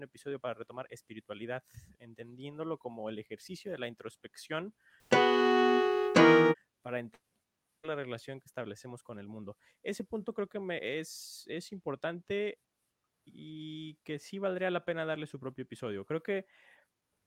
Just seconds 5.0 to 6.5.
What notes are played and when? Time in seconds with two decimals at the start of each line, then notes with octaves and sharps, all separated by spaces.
5.12 B3 F#4 G#4
6.16 D#3 E3 B3 A#4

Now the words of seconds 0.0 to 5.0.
un episodio para retomar espiritualidad, entendiéndolo como el ejercicio de la introspección